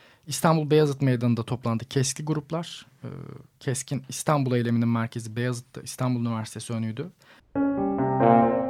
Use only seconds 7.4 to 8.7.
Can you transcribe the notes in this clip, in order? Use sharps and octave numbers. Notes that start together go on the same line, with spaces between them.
C#4
G3
C3
A#2 C4
C4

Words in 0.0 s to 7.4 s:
İstanbul Beyazıt Meydanı'nda toplandı keskin gruplar. E, keskin İstanbul eyleminin merkezi Beyazıt'ta İstanbul Üniversitesi önüydü.